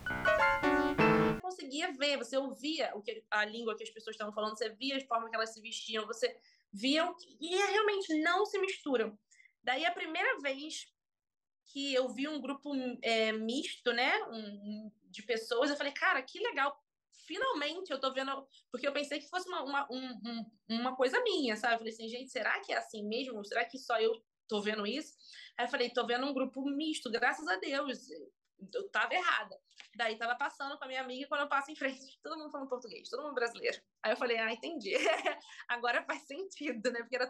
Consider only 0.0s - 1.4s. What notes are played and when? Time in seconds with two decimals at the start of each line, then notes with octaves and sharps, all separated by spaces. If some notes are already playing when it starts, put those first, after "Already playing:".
0.06 B1 F#6
0.25 D#5 E5 C#6 F#6
0.38 C#5 A5 C6 F6 C7
0.63 C#4 D4 F#4
0.98 G1 D#3 E3 A3 A4 E7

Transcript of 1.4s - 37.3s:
conseguia ver, você ouvia o que a língua que as pessoas estavam falando, você via a forma que elas se vestiam, você via e realmente não se misturam. Daí a primeira vez que eu vi um grupo é, misto, né, um, de pessoas, eu falei, cara, que legal, finalmente eu tô vendo, porque eu pensei que fosse uma, uma, um, uma coisa minha, sabe? Eu falei assim, gente, será que é assim mesmo? Será que só eu tô vendo isso? Aí eu falei, tô vendo um grupo misto, graças a Deus eu tava errada. Daí tava passando com a minha amiga, quando eu passo em frente, todo mundo falando português, todo mundo brasileiro. Aí eu falei, ah, entendi. Agora faz sentido, né? Porque era